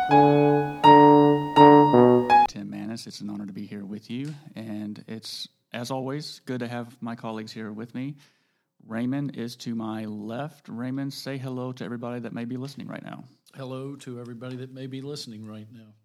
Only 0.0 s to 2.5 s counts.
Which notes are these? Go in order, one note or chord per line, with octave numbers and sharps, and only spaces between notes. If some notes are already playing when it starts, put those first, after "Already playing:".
Already playing: F#5
D3 G#5
D3 A#5
D3 A#5
B2
G#5